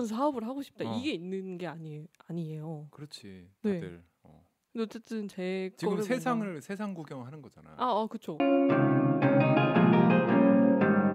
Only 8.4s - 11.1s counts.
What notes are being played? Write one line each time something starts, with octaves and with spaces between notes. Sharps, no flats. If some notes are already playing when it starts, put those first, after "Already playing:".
Already playing: C#4 F4
C#2 C3 D#3
C#2 C3 D#3 C#4
D#4
F4 G#4
C2 A#2 F3 G#3 F4 G#4
G4 A#4
G#4 C5
A#2 G3 A#3 C#4
G#2 D#3 G3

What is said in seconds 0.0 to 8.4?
사업을 하고 싶다 어. 이게 있는 게 아니 아니에요. 그렇지 네. 다들 어. 근데 어쨌든 제 지금 세상을 세상 구경하는 거잖아 아, 아 그쵸.